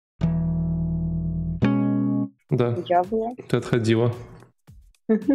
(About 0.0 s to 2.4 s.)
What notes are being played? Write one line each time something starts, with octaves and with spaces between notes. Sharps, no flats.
D#1 E3
B2 G#3 A#3 C#4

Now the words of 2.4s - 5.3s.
Да. Я была. Ты отходила.